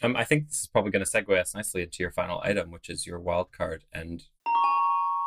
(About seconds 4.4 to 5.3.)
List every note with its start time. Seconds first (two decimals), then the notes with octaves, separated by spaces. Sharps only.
4.46 A#5
4.55 C#6
4.64 G#5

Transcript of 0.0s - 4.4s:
Um, I think this is probably going to segue us nicely into your final item, which is your wild card, and